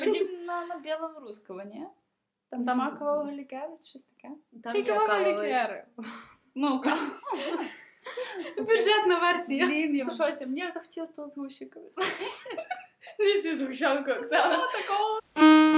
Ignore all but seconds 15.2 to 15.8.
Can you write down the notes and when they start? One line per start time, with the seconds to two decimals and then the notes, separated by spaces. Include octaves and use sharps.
15.37 D#4